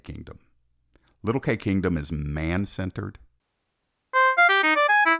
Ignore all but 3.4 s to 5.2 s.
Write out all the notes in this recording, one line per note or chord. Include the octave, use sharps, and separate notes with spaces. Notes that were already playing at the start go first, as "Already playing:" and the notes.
C5
F5
G4
D#4
D5
G#5
E4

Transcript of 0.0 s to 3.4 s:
kingdom. Little k kingdom is man centered,